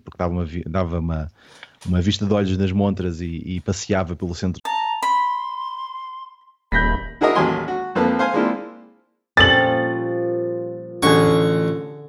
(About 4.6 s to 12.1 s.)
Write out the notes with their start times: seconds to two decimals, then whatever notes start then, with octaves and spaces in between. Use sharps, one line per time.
4.65 A5 A#5
5.02 B5 C6
6.72 D#1 B5 G6 A#6 B6
7.21 E4 F#4 G#4 A#4 D#5 E5
7.35 A1 D#2 F#3 G4 G#5 C6
7.68 F#4
7.95 F2 F3 A#3 B4 A5
8.19 C5 F5 G#5
8.34 G#3 A#3 C4 D4 E4 F4
9.37 A#2 F3 G3 C#4 A4 A6 F#7
11.03 A1 D3 G#4 C#6